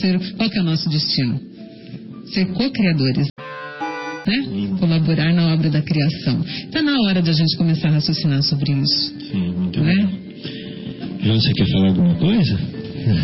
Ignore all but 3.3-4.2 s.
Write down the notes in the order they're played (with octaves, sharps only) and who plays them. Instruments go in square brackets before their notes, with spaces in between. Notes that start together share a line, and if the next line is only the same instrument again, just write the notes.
[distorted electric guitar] D3 [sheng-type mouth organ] C5
[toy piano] D#4 [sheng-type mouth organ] B4 D6 [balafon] G#5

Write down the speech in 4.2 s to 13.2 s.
né? Sim. Colaborar na obra da criação. Está na hora de a gente começar a raciocinar sobre isso. Sim, muito né? bem. João, você quer falar alguma coisa?